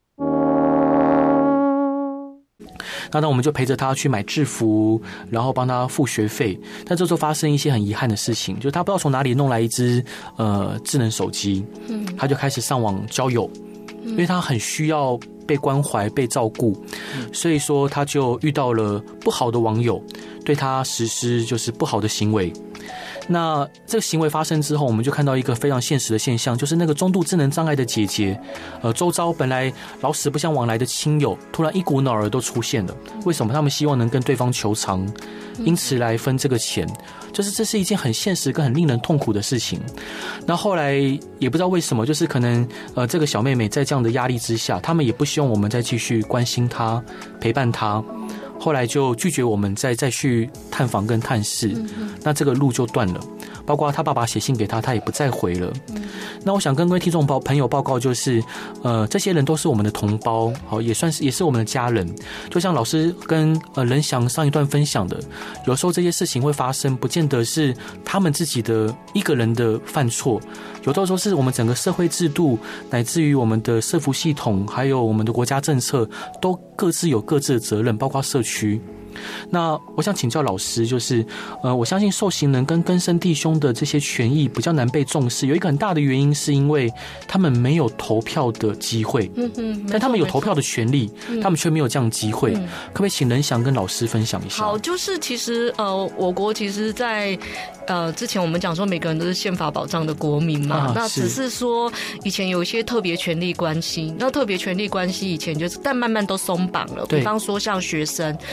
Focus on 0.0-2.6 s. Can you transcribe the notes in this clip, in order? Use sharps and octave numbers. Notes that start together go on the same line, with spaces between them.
D#2 C#4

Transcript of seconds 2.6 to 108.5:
那那我们就陪着他去买制服，然后帮他付学费。但这时候发生一些很遗憾的事情，就是他不知道从哪里弄来一只呃智能手机，嗯，他就开始上网交友，因为他很需要被关怀、被照顾，所以说他就遇到了不好的网友。对他实施就是不好的行为，那这个行为发生之后，我们就看到一个非常现实的现象，就是那个中度智能障碍的姐姐，呃，周遭本来老死不相往来的亲友，突然一股脑儿都出现了。为什么？他们希望能跟对方求偿，因此来分这个钱，就是这是一件很现实跟很令人痛苦的事情。那后来也不知道为什么，就是可能呃，这个小妹妹在这样的压力之下，他们也不希望我们再继续关心她、陪伴她。后来就拒绝我们再再去探访跟探视，那这个路就断了。包括他爸爸写信给他，他也不再回了。那我想跟各位听众报朋友报告，就是呃，这些人都是我们的同胞，好，也算是也是我们的家人。就像老师跟呃任翔上一段分享的，有时候这些事情会发生，不见得是他们自己的一个人的犯错，有的时候是我们整个社会制度，乃至于我们的社服系统，还有我们的国家政策，都各自有各自的责任，包括社区。那我想请教老师，就是呃，我相信受刑人跟根生弟兄的这些权益比较难被重视，有一个很大的原因是因为他们没有投票的机会，嗯嗯，但他们有投票的权利，他们却没有这样机会，可不可以请仁祥跟老师分享一下？好，就是其实呃，我国其实，在呃之前我们讲说每个人都是宪法保障的国民嘛，啊、那只是说以前有一些特别权利关系，那特别权利关系以前就是，但慢慢都松绑了，比方说像学生，